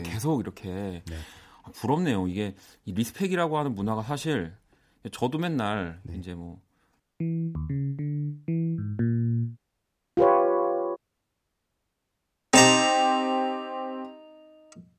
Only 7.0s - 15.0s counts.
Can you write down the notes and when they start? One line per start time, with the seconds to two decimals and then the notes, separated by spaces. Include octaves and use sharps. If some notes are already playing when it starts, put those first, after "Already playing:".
7.20 E3
7.55 D#2
7.70 C#3
7.99 D3
8.48 E3
8.78 G#2
8.99 A#2
10.17 F4 G4 B4 C#5
12.54 C4 D#4 G4 A5 A#5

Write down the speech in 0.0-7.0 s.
계속 이렇게 아, 부럽네요. 이게 이 respect이라고 하는 문화가 사실 저도 맨날 네. 이제 뭐